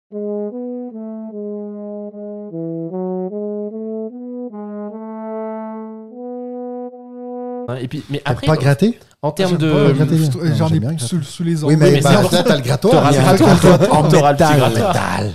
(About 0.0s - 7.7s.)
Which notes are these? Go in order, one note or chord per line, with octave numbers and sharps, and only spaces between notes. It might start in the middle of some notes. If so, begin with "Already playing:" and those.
G#3
B3
A3
G#3
G#3
E3
F#3
G#3
A3
B3
G#3
A3
B3
B3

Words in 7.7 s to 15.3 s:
hein. Et puis, mais après, pas gratté en termes de. gratter J'en ai bien sous, sous les Oui, ongles. mais, mais bah, c'est pour là, t'as le grattoir. T'auras il y le a un grattoir. grattoir en métal.